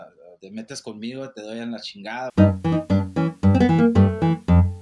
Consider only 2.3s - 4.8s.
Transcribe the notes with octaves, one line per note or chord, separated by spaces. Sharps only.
G2 D#4
E3
D#4
G2 D4
E3 C#4
G2
C4
B3
E3
A#3
G2 A3
E3
F2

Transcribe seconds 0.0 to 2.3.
Te metes conmigo, te doy en la chingada.